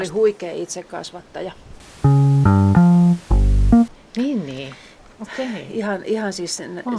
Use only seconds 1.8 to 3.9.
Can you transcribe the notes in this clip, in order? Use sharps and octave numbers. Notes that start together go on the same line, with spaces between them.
C#3
G2
F3
G1
A#3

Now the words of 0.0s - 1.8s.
Se oli huikea itsekasvattaja.